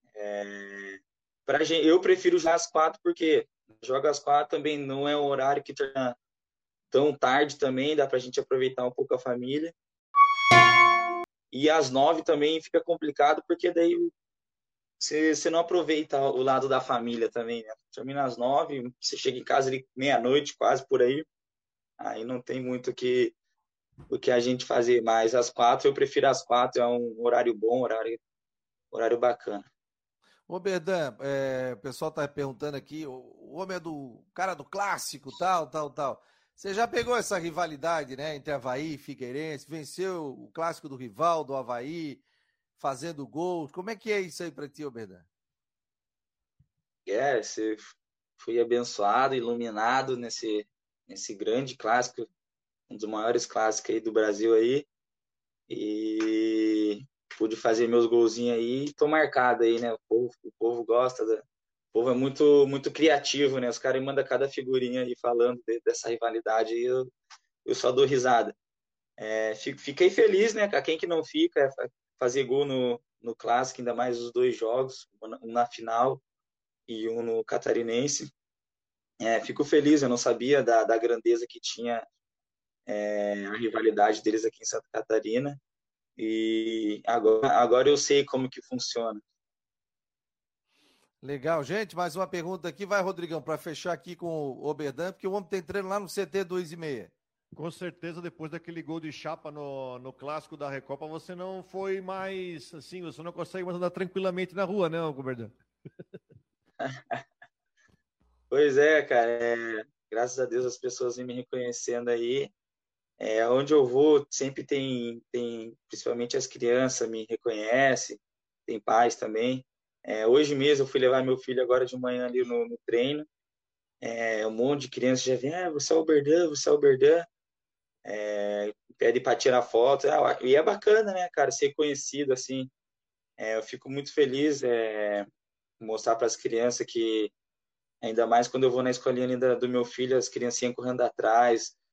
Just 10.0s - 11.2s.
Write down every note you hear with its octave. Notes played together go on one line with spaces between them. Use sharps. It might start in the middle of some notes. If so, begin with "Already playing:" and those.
C#6
F4